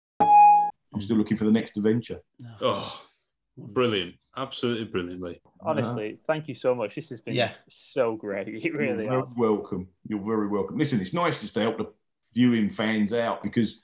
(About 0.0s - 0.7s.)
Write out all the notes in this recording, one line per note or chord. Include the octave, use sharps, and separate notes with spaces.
G#5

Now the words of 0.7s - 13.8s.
I'm still looking for the next adventure. Oh, brilliant! Absolutely brilliantly. Lee. Honestly, thank you so much. This has been Yeah. so great. It really You're has. very welcome. You're very welcome. Listen, it's nice just to help the viewing fans out because,